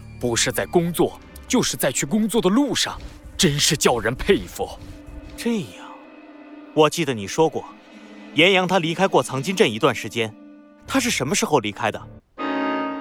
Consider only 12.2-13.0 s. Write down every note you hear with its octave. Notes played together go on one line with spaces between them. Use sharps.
D2 D#3 C#4 D#4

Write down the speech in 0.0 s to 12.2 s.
不是在工作，就是在去工作的路上，真是叫人佩服。这样，我记得你说过，岩阳他离开过藏金镇一段时间，他是什么时候离开的？